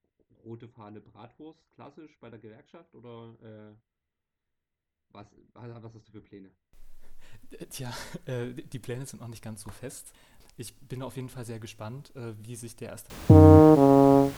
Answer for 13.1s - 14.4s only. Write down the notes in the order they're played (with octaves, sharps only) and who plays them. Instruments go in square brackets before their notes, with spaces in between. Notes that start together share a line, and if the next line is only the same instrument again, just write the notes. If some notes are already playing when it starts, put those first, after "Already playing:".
[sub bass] F#2 [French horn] D#3
[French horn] C#3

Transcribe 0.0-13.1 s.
rote Fahne Bratwurst, klassisch bei der Gewerkschaft oder äh, was, was hast du für Pläne? Tja, äh, die Pläne sind noch nicht ganz so fest. Ich bin auf jeden Fall sehr gespannt, äh, wie sich der 1.